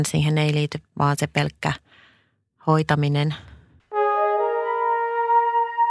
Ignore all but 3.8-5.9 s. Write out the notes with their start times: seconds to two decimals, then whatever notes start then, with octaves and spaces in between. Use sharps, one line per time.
3.93 G#4 C#5
4.16 D#5
4.38 A#4 A#5
4.61 B5
4.83 A#5